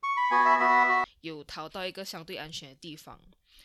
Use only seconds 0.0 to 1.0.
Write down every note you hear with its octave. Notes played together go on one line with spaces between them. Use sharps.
C#6
B5
B3 F#4 G#5
E5
B3 F#4 E5
F#4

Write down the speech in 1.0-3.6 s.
有逃到一个相对安全的地方，